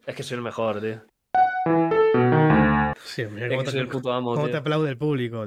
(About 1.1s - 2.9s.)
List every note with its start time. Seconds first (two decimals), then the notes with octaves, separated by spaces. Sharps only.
1.35 F#5
1.66 E3
1.91 A4
2.14 B2
2.32 D#3
2.50 D2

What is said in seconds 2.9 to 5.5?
Sí, hombre. Es ¿Cómo, que te, soy el puto amo, cómo tío. te aplaude el público?